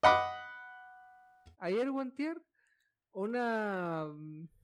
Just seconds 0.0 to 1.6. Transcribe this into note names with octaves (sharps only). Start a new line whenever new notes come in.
D#5 F#5 B5 D6